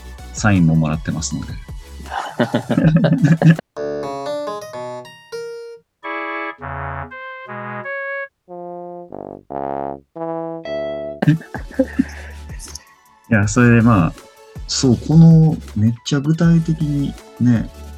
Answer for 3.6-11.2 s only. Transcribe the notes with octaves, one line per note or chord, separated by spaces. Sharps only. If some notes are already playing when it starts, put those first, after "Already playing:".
D2
C#3
D4
G#3
D#5
B2
A#5
A#4
E4 G#4 D5 C#6
E2 C#3
C5
B2 G#3
C#5
F3
G1
C#2
E3
D2 E5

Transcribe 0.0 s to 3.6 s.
サインももらってますので。